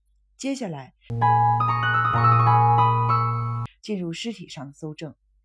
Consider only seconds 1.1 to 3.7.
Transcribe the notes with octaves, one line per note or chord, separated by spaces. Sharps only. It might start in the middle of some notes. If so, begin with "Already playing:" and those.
Already playing: A#2
G#5 B5
D#6
A#5 C#6
F#6
E6
D#6
A#2 A#5 C#6
E6
D#6
C#6
G#5 B5
B5 D#6
C#6 E6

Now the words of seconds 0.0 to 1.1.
接下来